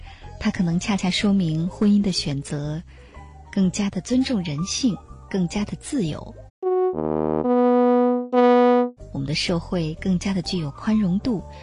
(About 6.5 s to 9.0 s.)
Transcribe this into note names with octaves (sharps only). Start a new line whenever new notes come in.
F#4
D#2
B3
B3